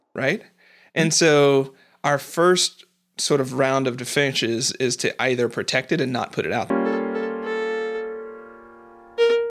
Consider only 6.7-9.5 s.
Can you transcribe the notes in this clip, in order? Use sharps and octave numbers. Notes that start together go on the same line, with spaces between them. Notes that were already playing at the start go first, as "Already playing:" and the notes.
Already playing: G3 A#3 C#4 F4
A4
A4
A4
A#4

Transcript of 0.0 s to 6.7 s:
right? And so our first sort of round of defenses is to either protect it and not put it out